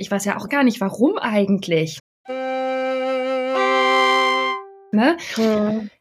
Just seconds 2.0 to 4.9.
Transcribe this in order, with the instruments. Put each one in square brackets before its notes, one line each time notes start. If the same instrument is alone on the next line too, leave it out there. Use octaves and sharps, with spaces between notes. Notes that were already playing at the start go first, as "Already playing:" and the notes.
[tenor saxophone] C4 [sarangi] G5
[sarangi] G4 [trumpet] C6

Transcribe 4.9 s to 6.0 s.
Ne? Hm.